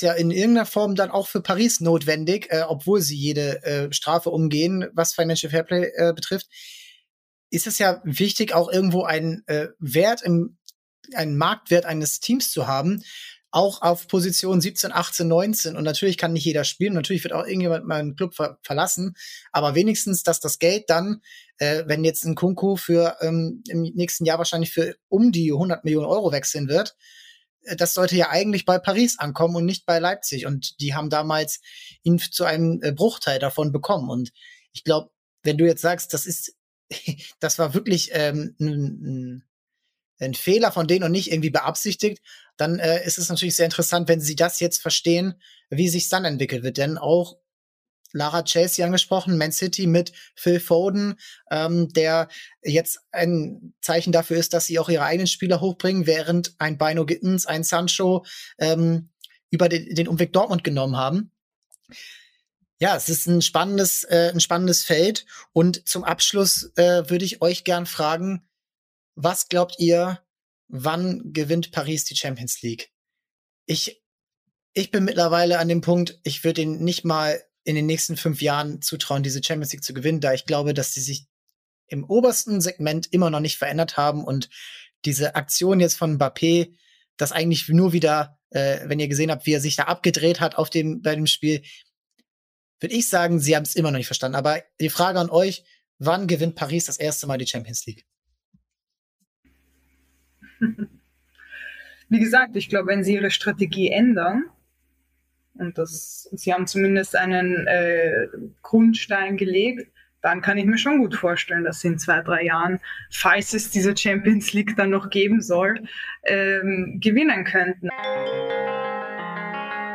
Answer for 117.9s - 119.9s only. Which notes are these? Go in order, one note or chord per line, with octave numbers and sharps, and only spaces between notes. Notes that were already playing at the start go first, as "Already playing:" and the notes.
Already playing: C4
G#3
C5
C#3
A#4
C#3
G#3 C5
C4
G#3
G#3
F3
G#3
C#4
G#3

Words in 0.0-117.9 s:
ja in irgendeiner Form dann auch für Paris notwendig, äh, obwohl sie jede äh, Strafe umgehen, was Financial Fairplay äh, betrifft. Ist es ja wichtig, auch irgendwo einen äh, Wert im, einen Marktwert eines Teams zu haben, auch auf Position 17, 18, 19. Und natürlich kann nicht jeder spielen. Natürlich wird auch irgendjemand mal einen Club ver verlassen. Aber wenigstens, dass das Geld dann, äh, wenn jetzt ein Kunku für ähm, im nächsten Jahr wahrscheinlich für um die 100 Millionen Euro wechseln wird, äh, das sollte ja eigentlich bei Paris ankommen und nicht bei Leipzig. Und die haben damals ihn zu einem äh, Bruchteil davon bekommen. Und ich glaube, wenn du jetzt sagst, das ist, das war wirklich ähm, ein, ein Fehler von denen und nicht irgendwie beabsichtigt, dann äh, ist es natürlich sehr interessant, wenn sie das jetzt verstehen, wie sich dann entwickelt wird. Denn auch Lara Chelsea angesprochen, Man City mit Phil Foden, ähm, der jetzt ein Zeichen dafür ist, dass sie auch ihre eigenen Spieler hochbringen, während ein Bino Gittens, ein Sancho ähm, über den, den Umweg Dortmund genommen haben. Ja, es ist ein spannendes, äh, ein spannendes Feld. Und zum Abschluss äh, würde ich euch gern fragen, was glaubt ihr, wann gewinnt Paris die Champions League? Ich, ich bin mittlerweile an dem Punkt, ich würde ihnen nicht mal in den nächsten fünf Jahren zutrauen, diese Champions League zu gewinnen, da ich glaube, dass sie sich im obersten Segment immer noch nicht verändert haben und diese Aktion jetzt von Mbappé, das eigentlich nur wieder, äh, wenn ihr gesehen habt, wie er sich da abgedreht hat auf dem, bei dem Spiel, würde ich sagen, sie haben es immer noch nicht verstanden. Aber die Frage an euch, wann gewinnt Paris das erste Mal die Champions League? Wie gesagt, ich glaube, wenn sie ihre Strategie ändern, und das, sie haben zumindest einen äh, Grundstein gelegt, dann kann ich mir schon gut vorstellen, dass sie in zwei, drei Jahren, falls es diese Champions League dann noch geben soll, ähm, gewinnen könnten.